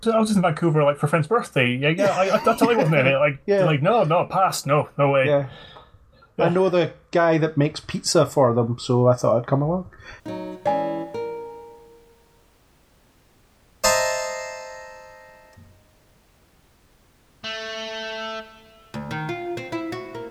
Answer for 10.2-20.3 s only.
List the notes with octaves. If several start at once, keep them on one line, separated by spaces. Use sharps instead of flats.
F#3 D#4
E3 G#3 C#4 D5 G#5
A#4
C5 D#5 E5 A5 A#5 C6
A3
D2
D#3
F4
C4
E4
F#4
A#3